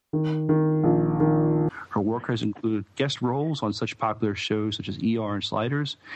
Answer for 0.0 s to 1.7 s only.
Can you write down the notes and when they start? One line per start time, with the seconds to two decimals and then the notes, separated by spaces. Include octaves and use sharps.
0.13 D#3
0.49 D#3
0.84 A#1
1.20 D#3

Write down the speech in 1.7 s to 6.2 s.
Her work has included guest roles on such popular shows such as ER and Sliders,